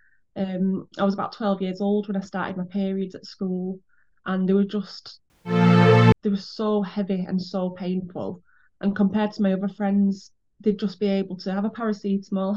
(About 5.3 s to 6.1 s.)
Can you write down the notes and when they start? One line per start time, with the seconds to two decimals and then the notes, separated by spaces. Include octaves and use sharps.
5.44 A#2 F3 A4